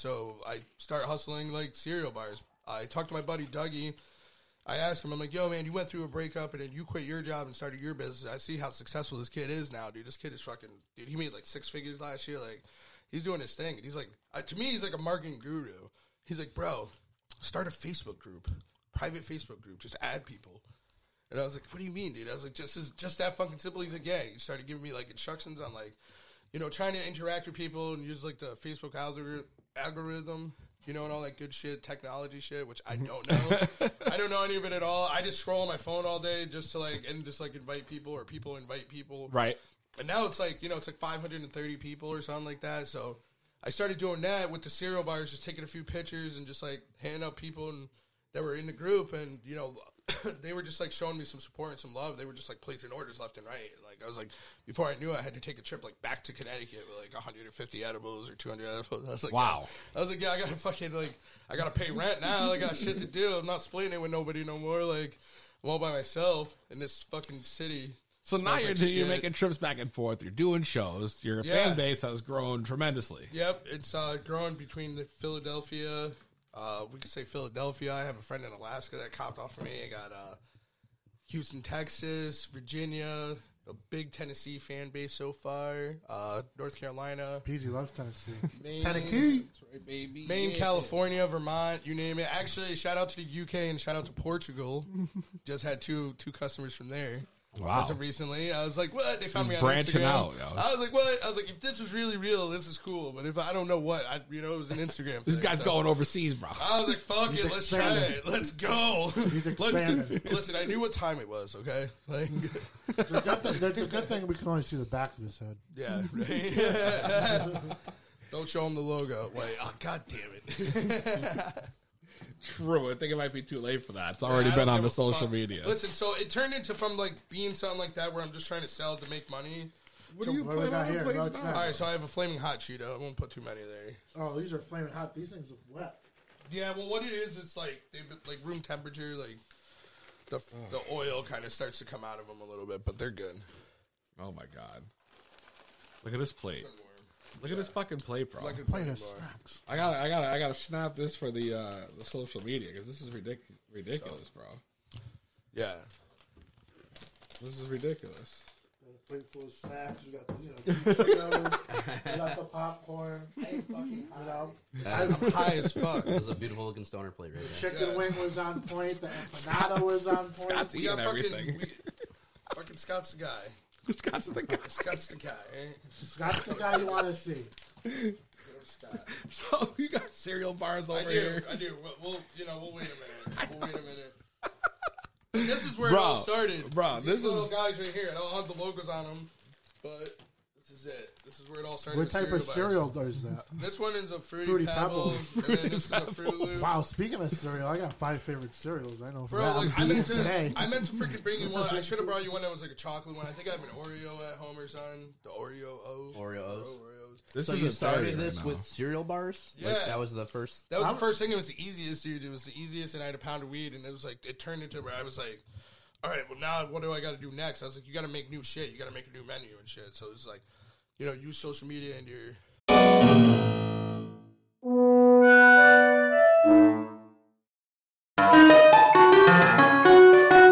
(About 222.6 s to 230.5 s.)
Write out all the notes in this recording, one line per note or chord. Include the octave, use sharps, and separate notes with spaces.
F#2 G#3 B3 D5
A#1 D#2 A#2
A1
B3
F#5
D5
E5
A2 D#4
G2
D#4
D#5
A5
F#4
G4
F3
A#2
C#4
F#4
D5
F#4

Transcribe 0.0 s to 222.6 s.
So I start hustling like cereal bars. I talked to my buddy Dougie. I asked him, I'm like, yo, man, you went through a breakup and then you quit your job and started your business. I see how successful this kid is now, dude. This kid is fucking, dude, he made like six figures last year. Like, he's doing his thing. And he's like, uh, to me, he's like a marketing guru. He's like, bro, start a Facebook group, private Facebook group, just add people. And I was like, "What do you mean, dude?" I was like, "Just just that fucking simple." He's like, "Yeah." He started giving me like instructions on like, you know, trying to interact with people and use like the Facebook algor- algorithm, you know, and all that good shit, technology shit, which I don't know. I don't know any of it at all. I just scroll on my phone all day just to like and just like invite people or people invite people. Right. And now it's like, you know, it's like 530 people or something like that. So I started doing that with the cereal bars, just taking a few pictures and just like handing out people and that were in the group. And, you know, they were just like showing me some support and some love. They were just like placing orders left and right. Like I was like, before I knew it, I had to take a trip like back to Connecticut with like 150 edibles or 200 edibles. I was like, Wow. I was like, yeah, I gotta fucking like, I gotta pay rent now. I got shit to do. I'm not splitting it with nobody no more. Like, I'm all by myself in this fucking city. So now you're like you're making trips back and forth. You're doing shows. Your Yeah. fan base has grown tremendously. Yep, it's uh, growing between the Philadelphia. Uh, we could say Philadelphia. I have a friend in Alaska that copped off of me. I got uh, Houston, Texas, Virginia, a big Tennessee fan base so far. Uh, North Carolina, Peasy loves Tennessee. Maine, Tennessee. That's right, baby. Maine, Yeah. California, Vermont, you name it. Actually, shout out to the UK and shout out to Portugal. Just had two two customers from there. Wow. As of recently, I was like, "What?" They found me on branching Instagram. out, yo. I was like, "What?" I was like, "If this was really real, this is cool. But if I don't know what, I, you know, it was an Instagram. This thing, guy's so- going overseas, bro. I was like, "Fuck He's it, let's try it. Let's go. He's let's expanding. listen." I knew what time it was. Okay, like, It's a good thing, it's a good thing we can only see the back of his head. yeah, right? don't show him the logo. Wait, oh god damn it. True. I think it might be too late for that. It's already Yeah, been on the social fuck. media. Listen, so it turned into from like being something like that where I'm just trying to sell to make money. What to- are you what do putting on here? the plates No, now? All right, so I have a flaming hot Cheeto. I won't put too many there. Oh, these are flaming hot. These things look wet. Yeah, well, what it is, it's like they've been like room temperature. Like the the oil kind of starts to come out of them a little bit, but they're good. Oh my god. Look at this plate. Look at this fucking play bro. Like a Plain plain of bar. snacks. I gotta, I gotta, I gotta snap this for the uh, the social media because this is ridic- ridiculous, bro. Yeah, This is ridiculous. Got a plate full of snacks. We got the, you know, Cheetos. we got the popcorn. Hey, fucking, you know, I'm high as fuck. This is a beautiful looking stoner plate right there. chicken wing was on point. The empanada was on point. Scott's We eating got fucking, everything. we, fucking Scott's the guy. Scott's the guy. Scott's the guy. Eh? Scott's the guy you want to see. Scott. So you got cereal bars I over do. here. I do. We'll, we'll, you know, we'll wait a minute. We'll wait a minute. This is where Bro, it all started. bro, These this little is- guys right here. I don't have the logos on them, but this is it. This is where it all started. What with type of bars. cereal does that? This one is a fruity, Fruity pebbles, Pebbles. and then this is a Fruit Loop. Wow, speaking of cereal, I got five favorite cereals. I know for Bro, like, I'm meant to, today. I meant to freaking bring you one. I should have brought you one that was like a chocolate one. I think I have an Oreo at home or something. The Oreo O. Oreos. Oreos. This So is you started started this with cereal bars? Like, Yeah. that was the first. That was I'm- the first thing. It was the easiest, dude. It was the easiest, and I had a pound of weed, and it was like it turned into where I was like, all right, well now what do I got to do next? I was like, you got to make new shit. You got to make a new menu and shit. So it's like, you know, use social media and your,